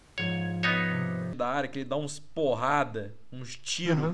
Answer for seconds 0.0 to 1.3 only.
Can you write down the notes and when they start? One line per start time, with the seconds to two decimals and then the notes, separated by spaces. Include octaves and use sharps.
0.18 G#2 F3 C#5 G#6
0.63 B3 D#4 C#5
0.90 C3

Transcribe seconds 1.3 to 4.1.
da área, que ele dá uns porrada, uns tiros uhum.